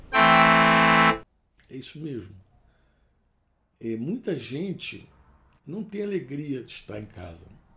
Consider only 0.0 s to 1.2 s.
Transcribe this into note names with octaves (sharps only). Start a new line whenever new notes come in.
E3 A3 C4 G5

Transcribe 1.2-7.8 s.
É isso mesmo. É, muita gente não tem alegria de estar em casa.